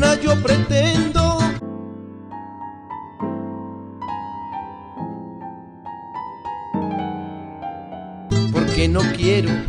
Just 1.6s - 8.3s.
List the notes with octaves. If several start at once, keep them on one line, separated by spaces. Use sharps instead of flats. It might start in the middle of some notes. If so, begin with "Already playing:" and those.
Already playing: G2 E3 A3 C4
G#5 A#5
G#5 A#5
A5 B5
G2 E3 A3 C4 A#5 C6
B5
G#5 A#5
G5 A5
A2 F3 G#3 C4 G#5 A#5
G5 A5
G#5 A#5
A5 B5
G#5 A#5
F#2 D#3 G#3 A5
G#5
G5
F#5 G#5
F5 G5
E5 F#5